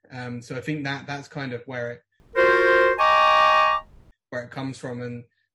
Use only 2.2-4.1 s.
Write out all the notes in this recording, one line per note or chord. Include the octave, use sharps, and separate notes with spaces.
F4 F#4 A#4 C5
D#5 G5 G#5 A#5 C#6 D6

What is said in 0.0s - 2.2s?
Um, so I think that that's kind of where it